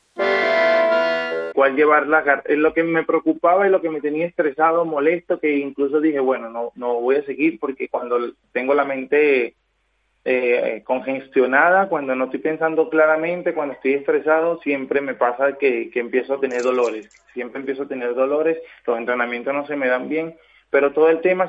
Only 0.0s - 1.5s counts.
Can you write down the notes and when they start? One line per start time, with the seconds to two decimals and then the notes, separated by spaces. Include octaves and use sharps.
0.19 G3 A3 B3 F4
0.43 E4
0.91 B3 F6
1.31 E2